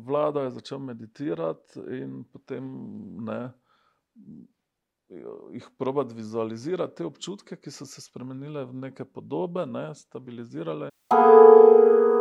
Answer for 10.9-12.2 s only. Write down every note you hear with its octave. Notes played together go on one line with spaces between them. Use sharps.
A#3 B3 G#4 A4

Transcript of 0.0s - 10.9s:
vladal, je začel meditirati in potem ne, jih probati vizualizirati, te občutke, ki so se spremenile v neke podobe, ne, stabilizirale